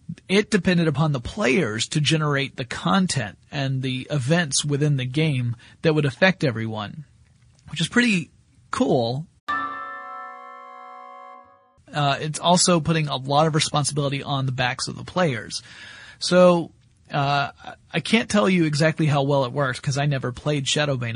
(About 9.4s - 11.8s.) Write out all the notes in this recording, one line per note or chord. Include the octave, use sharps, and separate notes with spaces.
B3 C#5 C6 D6 E6 A6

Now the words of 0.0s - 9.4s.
It depended upon the players to generate the content and the events within the game that would affect everyone, which is pretty cool.